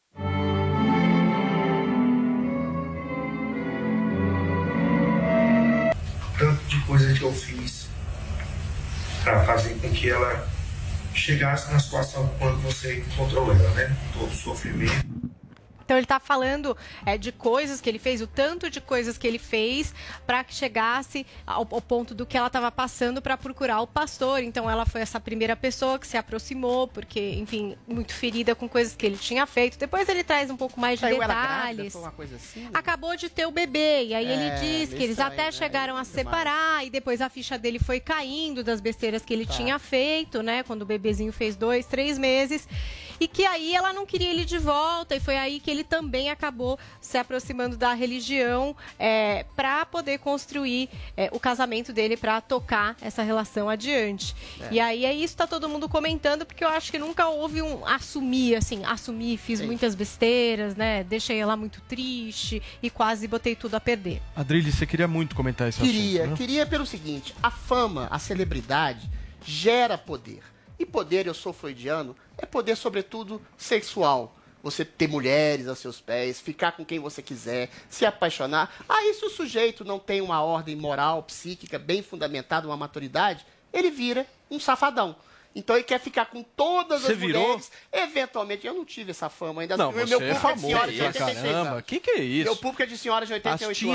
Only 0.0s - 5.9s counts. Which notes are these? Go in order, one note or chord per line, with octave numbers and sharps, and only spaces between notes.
F#2 D3 G3 A4
C#3 F3 A3 C4 A4
C#3 E3 G3 C4 A4
C3 E3 G#3 B3
E2 C#3 E3 C#5
D2 C#3 E3 A3 C4 C5
C3 F3 A3 C#4 B4
F#2 C#3 E3 G3 B4
D2 D3 F3 A#3 C#4
D2 D3 F#3 A#3 D#4 E5